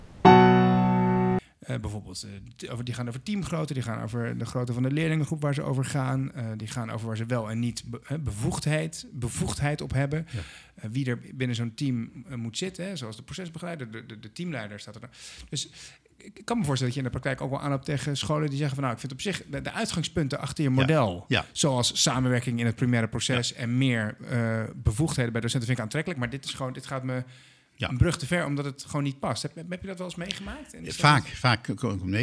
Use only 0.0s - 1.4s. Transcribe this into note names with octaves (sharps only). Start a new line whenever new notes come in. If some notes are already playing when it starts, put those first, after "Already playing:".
B2 F#3 F#5 A5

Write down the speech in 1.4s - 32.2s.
Eh, bijvoorbeeld, eh, over, die gaan over teamgrootte, die gaan over de grootte van de leerlingengroep waar ze over gaan. eh, die gaan over waar ze wel en niet be- bevoegdheid, bevoegdheid op hebben. Ja. Wie er binnen zo'n team moet zitten, hè, zoals de procesbegeleider, de, de, de teamleider staat er. dan. Dus ik kan me voorstellen dat je in de praktijk ook wel aanloopt tegen scholen die zeggen van nou, ik vind op zich de, de uitgangspunten achter je model, Ja. zoals samenwerking in het primaire proces en meer eh, bevoegdheden bij docenten vind ik aantrekkelijk, maar dit is gewoon, dit gaat me Ja. een brug te ver omdat het gewoon niet past. Heb, heb je dat wel eens meegemaakt? En is dat- Vaak, vaak mee.